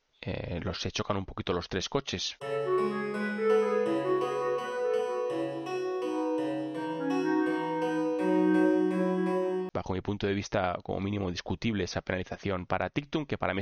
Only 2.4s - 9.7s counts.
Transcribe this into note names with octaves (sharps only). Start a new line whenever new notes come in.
C#3 A4
F#4
G#3
G#4
G#3 B4
A4
B3
G#4
C#3 E4
F#4
B3 G#4
F#4
B3 B4
A4
B3
F#4
F#4
C#3 E4
E4
F#4
B3 D#4
C#3
E3 D#4
C#4
F#4
D#4
E3
B3
F#3 D#4
F#3
F#3 E4
E4
F#3
D#4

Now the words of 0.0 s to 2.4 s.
eh, los se chocan un poquito los tres coches.